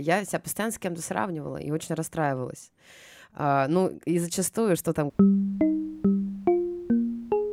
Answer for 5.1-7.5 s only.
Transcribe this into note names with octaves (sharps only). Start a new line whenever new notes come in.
G3
D#4
G3
F4
A#3
G#4